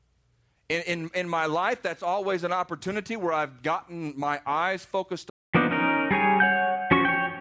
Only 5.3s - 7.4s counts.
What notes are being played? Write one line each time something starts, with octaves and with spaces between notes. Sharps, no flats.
F3 A#3 B3 D4 D#4
C#4 D#4 A#4
G3 G#4 C#5 G#5
C#5 F#5 G6
F3 C#4 F#4 C#6
C#5 G5